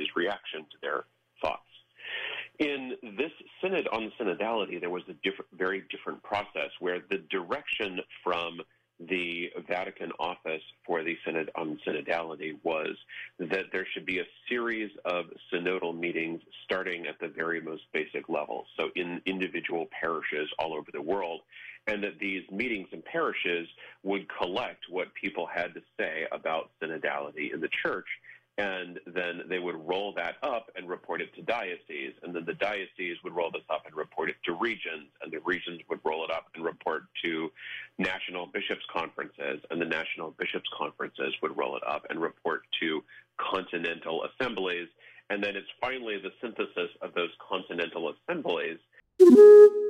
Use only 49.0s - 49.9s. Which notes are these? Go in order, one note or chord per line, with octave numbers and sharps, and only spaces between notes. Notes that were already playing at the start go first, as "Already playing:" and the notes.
F#4
F4
B3
G#4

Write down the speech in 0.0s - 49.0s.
his reaction to their thoughts. In this synod on synodality, there was a very different process where the direction from the Vatican office for the Synod on Synodality was that there should be a series of synodal meetings starting at the very most basic level, so in individual parishes all over the world, and that these meetings in parishes would collect what people had to say about synodality in the church and then they would roll that up and report it to dioceses, and then the dioceses would roll this up and report it to regions, and the regions would roll it up and report to national bishops' conferences, and the national bishops' conferences would roll it up and report to continental assemblies, and then it's finally the synthesis of those continental assemblies